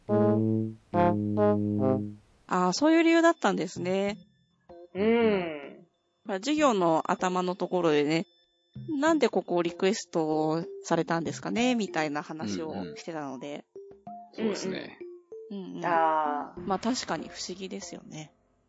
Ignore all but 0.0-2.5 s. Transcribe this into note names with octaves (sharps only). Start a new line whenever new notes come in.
A2 G#3
G#2 F3
G#3
C3